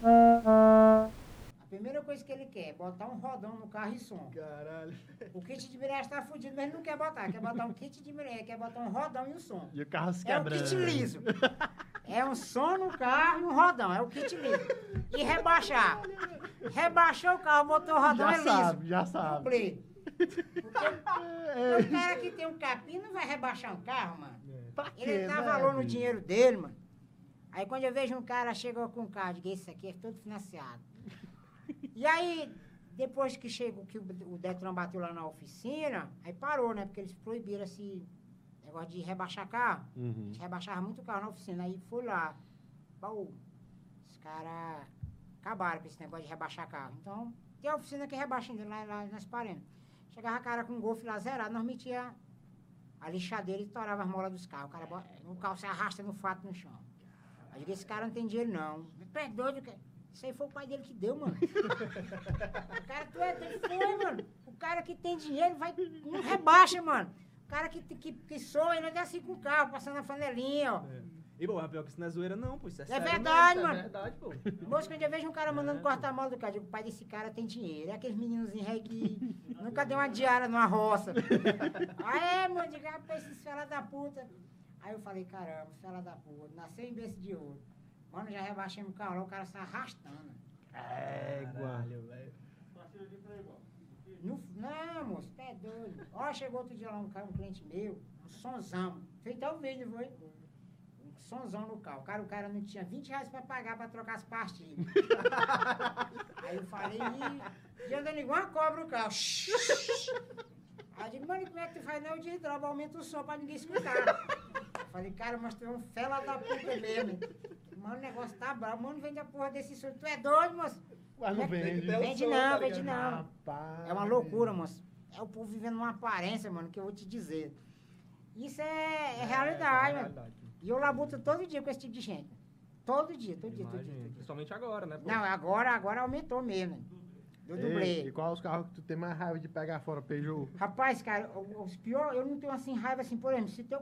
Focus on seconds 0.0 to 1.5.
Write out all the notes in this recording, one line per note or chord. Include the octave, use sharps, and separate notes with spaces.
A#3
A3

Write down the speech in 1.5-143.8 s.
primeira coisa que ele quer é botar um rodão no carro e som. Caralho. O kit de embreagem tá fudido, mas ele não quer botar. Quer botar um kit de embreagem, quer botar um rodão e um som. E o carro se É o quebrando. kit liso. É um som no carro e um rodão, é o kit liso. E rebaixar. Rebaixou o carro, botou o rodão, Já é liso. sabe, já sabe. Dublê. Porque É, o cara que tem um capim não vai rebaixar um carro, mano. pra quê, Ele dá né, valor no dinheiro dele, mano. Aí quando eu vejo um cara chegou com um carro, digo, esse aqui é todo financiado. E aí, depois que chegou, que o Detran bateu lá na oficina, aí parou, né? Porque eles proibiram esse negócio de rebaixar carro. A Uhum. gente rebaixava muito carro na oficina. Aí foi lá. Baú. Os caras acabaram com esse negócio de rebaixar carro. Então, tem a oficina que rebaixa ainda lá, lá nós paremos. Chegava cara com um golfe lá zerado, nós metia a lixadeira e torava as molas dos carros. O cara bota, o carro se arrasta no fato no chão. Aí eu digo, esse cara não tem dinheiro não. Tu é doido, cara. Isso aí foi o pai dele que deu, mano. o cara, tu é foi, mano. O cara que tem dinheiro vai, não rebaixa, mano. O cara que, que, que soa, ele anda assim com o carro, passando a flanelinha, ó. E, bom, é pior que isso não é zoeira, não, pô. Isso é, É sério verdade, mano. É verdade, pô. Moço, quando eu vejo um cara mandando É, cortar a mola do eu digo, o pai desse cara tem dinheiro. É aqueles meninozinhos aí que nunca deu uma diária numa roça. Aí, mano, diga, rapaz, esses fela da puta. Aí eu falei, caramba, fela da puta, nasceu em berço de ouro. Mano, já rebaixei o carro lá, o cara se arrastando. Égua. Velho. No, não, moço, tá é doido. Ó, chegou outro dia lá um cara, um cliente meu, um sonzão. Fez até o vídeo, foi? Um sonzão no carro. O cara, o cara não tinha 20 reais pra pagar pra trocar as pastilhas. Aí eu falei, e, andando igual uma cobra o carro. Aí eu digo, mano, como é que tu faz? Não, o de droga, aumenta o som pra ninguém escutar. Eu falei, cara, mas tu é um fela da puta mesmo. Mano, o negócio tá bravo. Mano, vende a porra desse som. Tu é doido, moço? Mas não vende. o Vende som, não, tá vende não. Rapaz. É uma loucura, moço. É o povo vivendo uma aparência, mano, que eu vou te dizer. Isso é, é realidade, é mano. realidade. E eu labuto todo dia com esse tipo de gente. Todo dia, todo dia, todo dia. Todo dia. Principalmente agora, né, pô? Não, agora, agora aumentou mesmo. Do dublê. E qual os carros que tu tem mais raiva de pegar fora, Peugeot? Rapaz, cara, o- os piores, eu não tenho assim raiva assim, por exemplo, se teu